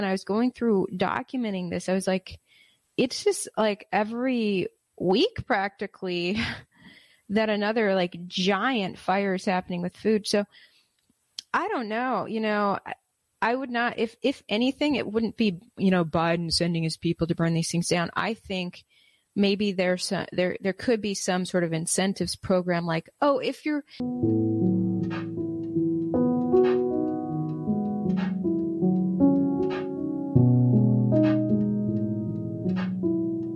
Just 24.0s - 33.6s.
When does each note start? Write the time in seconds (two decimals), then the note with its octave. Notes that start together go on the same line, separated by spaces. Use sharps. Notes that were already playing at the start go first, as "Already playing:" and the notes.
Already playing: B3
24.22 A2
24.61 F#3
24.99 E3
25.37 E4
25.75 E3
26.14 B3
26.52 F#4
26.91 D#4
27.29 D#3
27.67 G#3
28.05 F#3
28.44 E4
28.82 F#3
29.20 C#4
29.58 F#4
29.97 D#4
30.35 B2
30.73 G#3
31.12 D#4
31.50 G#3
31.87 A2
32.27 E3
32.64 F#3
33.03 E4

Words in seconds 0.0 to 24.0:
I was going through documenting this. I was like, it's just like every week practically that another like giant fire is happening with food. So I don't know, you know, I would not, if, if anything, it wouldn't be, you know, Biden sending his people to burn these things down. I think maybe there's there, there could be some sort of incentives program like, oh, if your,